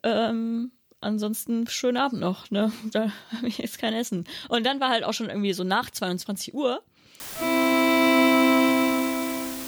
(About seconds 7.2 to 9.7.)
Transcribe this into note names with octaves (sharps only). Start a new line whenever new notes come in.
C4 E4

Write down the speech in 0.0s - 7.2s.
Ähm, ansonsten schönen Abend noch, ne? Da habe ich jetzt kein Essen. Und dann war halt auch schon irgendwie so nach 22 Uhr.